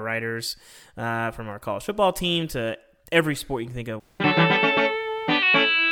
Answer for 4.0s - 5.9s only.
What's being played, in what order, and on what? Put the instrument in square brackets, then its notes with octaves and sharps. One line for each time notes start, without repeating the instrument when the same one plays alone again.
[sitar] G3
[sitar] D3 F#3 [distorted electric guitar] A4
[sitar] E3 G3
G3 B3
A3 C#4
A3 C#4
[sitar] B3 D4 [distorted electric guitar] G4
[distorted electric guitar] F#4
[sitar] A3 C#4 [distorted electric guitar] E4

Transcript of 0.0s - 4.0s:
writers uh, from our college football team to every sport you can think of.